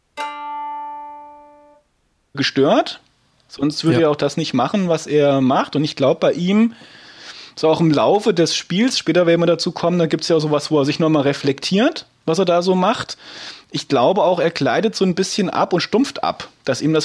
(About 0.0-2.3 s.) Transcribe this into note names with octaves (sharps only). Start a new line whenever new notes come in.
D4 F6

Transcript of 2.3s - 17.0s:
gestört. Sonst würde ja. er auch das nicht machen, was er macht. Und ich glaube, bei ihm, so auch im Laufe des Spiels, später werden wir dazu kommen, da gibt es ja auch sowas, wo er sich nochmal reflektiert, was er da so macht. Ich glaube auch, er kleidet so ein bisschen ab und stumpft ab, dass ihm das